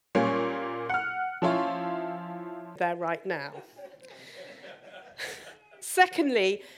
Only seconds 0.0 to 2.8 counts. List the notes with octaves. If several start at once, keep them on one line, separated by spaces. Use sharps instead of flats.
A#2 G3 A#3 C#4
F#5 F6
F3 C#4 E4 F4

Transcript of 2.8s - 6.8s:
there right now. Secondly,